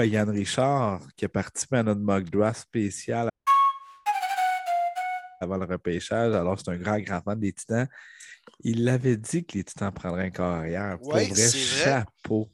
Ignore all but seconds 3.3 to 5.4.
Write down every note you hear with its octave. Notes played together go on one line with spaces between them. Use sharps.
C#6
G#5
G5
F#5
G5
F#5
F5
F#5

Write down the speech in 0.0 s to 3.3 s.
à Yann Richard qui a participé à notre mock draft spécial